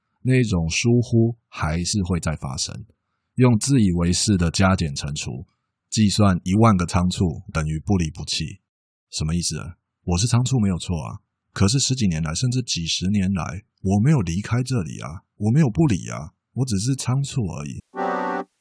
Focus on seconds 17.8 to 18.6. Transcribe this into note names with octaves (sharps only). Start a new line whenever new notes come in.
F#3 B3 C4 D4 F#4 G4